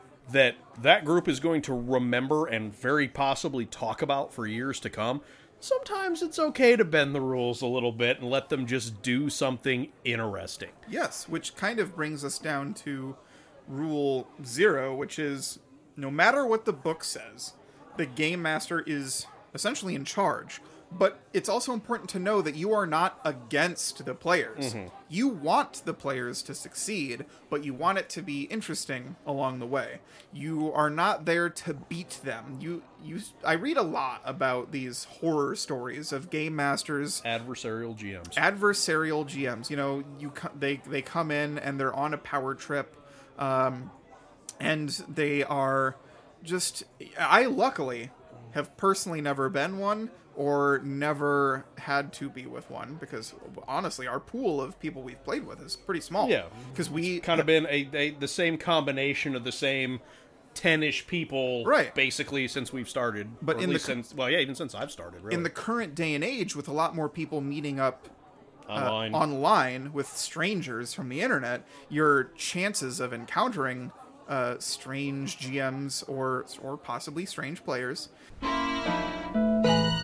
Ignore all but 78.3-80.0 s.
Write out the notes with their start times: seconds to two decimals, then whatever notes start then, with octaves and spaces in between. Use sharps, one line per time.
78.42 A#3 C#4 E4 C6
78.86 F3 F#3 D4 D#4
79.34 A3 B4 E5
79.64 A1 E3 G#3 B4 A#5 B5 F#6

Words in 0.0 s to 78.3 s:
that that group is going to remember and very possibly talk about for years to come, sometimes it's okay to bend the rules a little bit and let them just do something interesting. Yes, which kind of brings us down to rule zero, which is no matter what the book says, the game master is essentially in charge. But it's also important to know that you are not against the players. Mm-hmm. You want the players to succeed, but you want it to be interesting along the way. You are not there to beat them. You you I read a lot about these horror stories of game masters Adversarial GMs. adversarial GMs. You know, you they they come in and they're on a power trip, um, and they are just. I luckily have personally never been one or never had to be with one because honestly, our pool of people we've played with is pretty small. Yeah. because we kind of been a, a the same combination of the same 10ish people Right. basically since we've started But in the since well yeah even since i've started really in the current day and age with a lot more people meeting up uh, online online with strangers from the internet, your chances of encountering uh, strange GMs or or possibly strange players